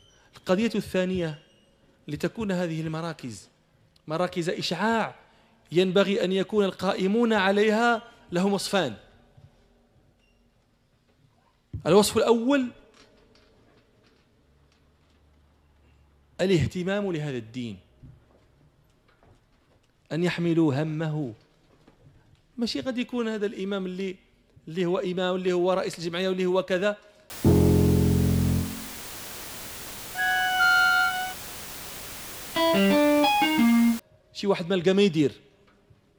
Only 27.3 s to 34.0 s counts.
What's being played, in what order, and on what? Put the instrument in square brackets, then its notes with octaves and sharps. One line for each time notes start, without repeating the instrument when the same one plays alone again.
[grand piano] F1 F3 D#4 G#4
[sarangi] F#5 [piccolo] G#6
[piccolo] F6
[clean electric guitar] E4
G3
D4
G#5
D#4
A#3